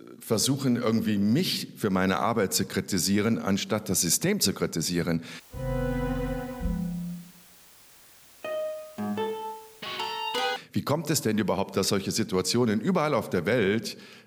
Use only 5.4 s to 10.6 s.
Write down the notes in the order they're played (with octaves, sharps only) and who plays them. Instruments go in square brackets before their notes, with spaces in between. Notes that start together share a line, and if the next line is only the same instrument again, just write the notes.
[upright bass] F1 D#3 [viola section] B3 C4 B4
[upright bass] F3 G#3
[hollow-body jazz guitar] D#5
G#2
A4
[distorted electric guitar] G#3 F#4
[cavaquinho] A4 [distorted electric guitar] A#5
[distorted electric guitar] G#4 [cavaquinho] B4 G5